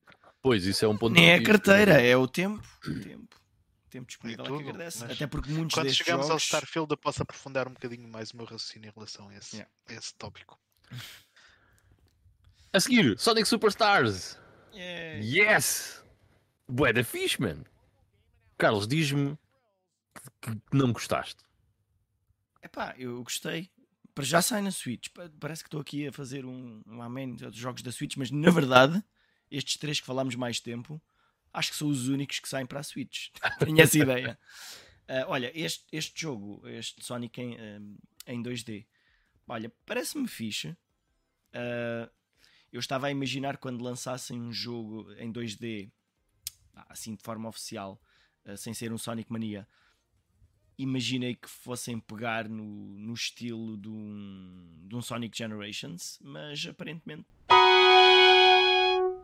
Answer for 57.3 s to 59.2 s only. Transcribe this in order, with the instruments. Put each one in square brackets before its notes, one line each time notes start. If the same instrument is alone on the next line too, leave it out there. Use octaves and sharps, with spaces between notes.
[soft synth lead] F#4 [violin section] F#5 [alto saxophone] G#5 [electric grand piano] A#5 B5 D#6